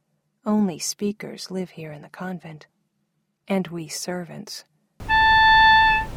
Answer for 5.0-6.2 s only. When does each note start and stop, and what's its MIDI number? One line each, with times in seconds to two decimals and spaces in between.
5.10 5.99 81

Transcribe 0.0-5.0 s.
Only speakers live here in the convent. And we servants.